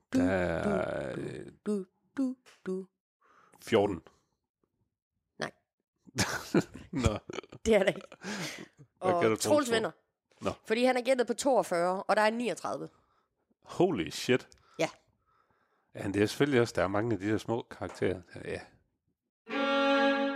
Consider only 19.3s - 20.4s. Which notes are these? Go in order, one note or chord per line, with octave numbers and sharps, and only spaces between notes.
A#3 C#4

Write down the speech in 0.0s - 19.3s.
du, Der øh, du, du, du. 14. Nej, Nå, det er det ikke. Og Troels vinder. Nå. Fordi han er gættet på 42, og der er 39. holy shit. Ja. Ja, det er selvfølgelig også, der er mange af de her små karakterer. Ja,